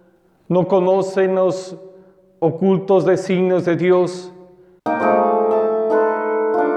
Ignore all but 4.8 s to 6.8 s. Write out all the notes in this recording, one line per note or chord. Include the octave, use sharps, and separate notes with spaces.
A#3 D#4 G5
F3 G#3 A3 D#4
E5 A5
D#4 A4 B4 C6
D4 F4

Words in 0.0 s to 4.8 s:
no conocen los ocultos designios de Dios,